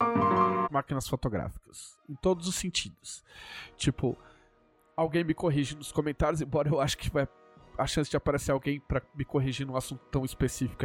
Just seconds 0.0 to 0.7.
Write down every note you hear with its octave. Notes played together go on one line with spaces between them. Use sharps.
A#3 D6
G2
C6
F#3
C6
D6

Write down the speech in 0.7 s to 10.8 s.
máquinas fotográficas. Em todos os sentidos. Tipo, alguém me corrige nos comentários, embora eu acho que vai, a chance de aparecer alguém para me corrigir num assunto tão específico